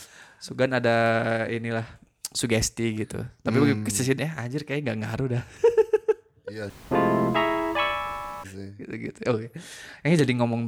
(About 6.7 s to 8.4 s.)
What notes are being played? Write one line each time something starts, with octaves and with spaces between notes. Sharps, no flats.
C3 F3 G#3 A3 E4 F4
E4 G#4 E5 A#5 C#6
D5 G#5 B5 C#6 E6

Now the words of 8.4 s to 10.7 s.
sih. gitu-gitu. Oke. Ini jadi ngomong